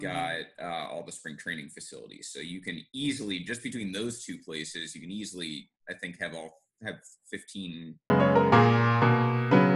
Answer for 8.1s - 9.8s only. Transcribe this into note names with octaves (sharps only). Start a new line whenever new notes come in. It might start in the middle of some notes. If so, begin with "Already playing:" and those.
Already playing: F#2 C#3 G#3 B3
C#5
A#4
A#2 A#3 G#4
B2 A#3
C#3 F#3 B3 B4